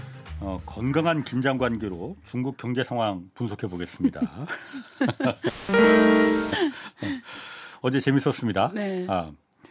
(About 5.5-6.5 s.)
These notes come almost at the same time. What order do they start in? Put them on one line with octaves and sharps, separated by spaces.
G3 A#4 A3 D#4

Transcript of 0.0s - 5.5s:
어, 건강한 긴장 관계로 중국 경제 상황 분석해 보겠습니다.